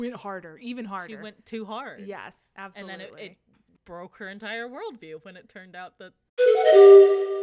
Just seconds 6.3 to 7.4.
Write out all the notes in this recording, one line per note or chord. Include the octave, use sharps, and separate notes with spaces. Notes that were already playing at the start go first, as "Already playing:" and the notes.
B4
A4
F#5
D#5
G4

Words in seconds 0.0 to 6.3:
went harder, even harder. she went too hard. yes, absolutely. and then it, it broke her entire worldview when it turned out that